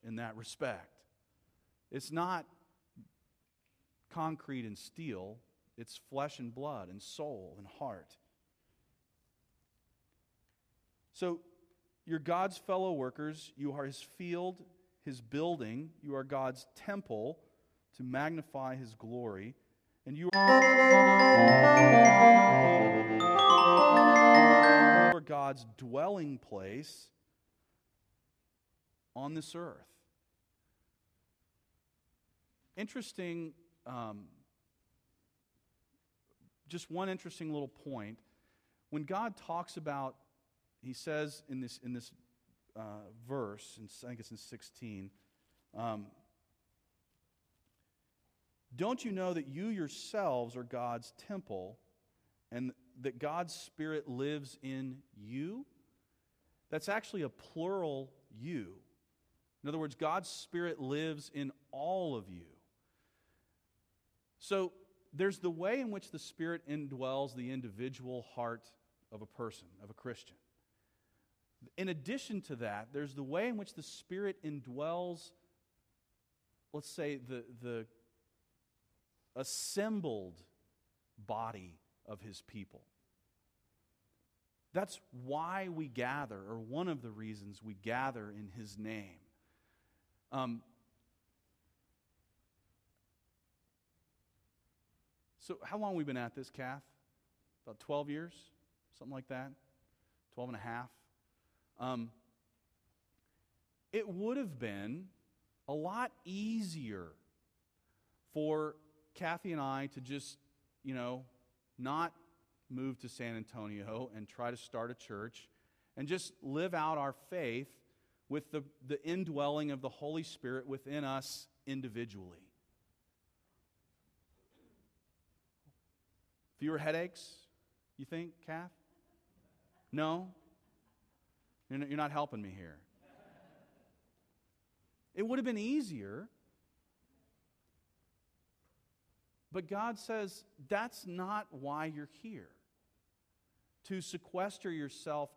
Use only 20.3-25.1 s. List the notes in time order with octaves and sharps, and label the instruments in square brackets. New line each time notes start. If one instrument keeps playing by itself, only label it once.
[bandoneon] G3 [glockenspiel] A6
[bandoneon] C4 [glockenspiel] A#6
[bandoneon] C4 [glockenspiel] C7
[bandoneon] C4
[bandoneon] G3 [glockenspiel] C7
[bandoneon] G3
[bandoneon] C4 [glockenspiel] A6
[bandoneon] A#2
[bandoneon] C3 [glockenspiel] A#6
[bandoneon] D4
[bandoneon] C3 [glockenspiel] D7
[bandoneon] A#3
[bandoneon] G3 [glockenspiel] C7
[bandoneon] A#3
G3
C3
F3
A2
A2
A2
[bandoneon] F3 [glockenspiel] D#6
[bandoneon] G4 [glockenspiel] D6
[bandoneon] F3 [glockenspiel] C6
[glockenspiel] A#5
[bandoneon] F3
[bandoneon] D4 [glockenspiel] A#5
[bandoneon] A#3
[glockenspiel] A6
[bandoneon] D4
[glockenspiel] C7
[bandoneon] A#3
[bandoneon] D#3 [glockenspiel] A#6
[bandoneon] D4
[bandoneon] D#3 [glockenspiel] G6
[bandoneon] A#3
F3